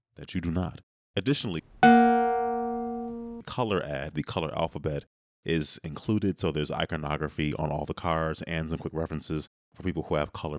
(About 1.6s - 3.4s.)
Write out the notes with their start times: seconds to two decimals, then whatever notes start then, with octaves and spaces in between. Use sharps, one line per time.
1.83 A#3 F#5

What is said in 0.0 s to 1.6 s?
that you do not. Additionally,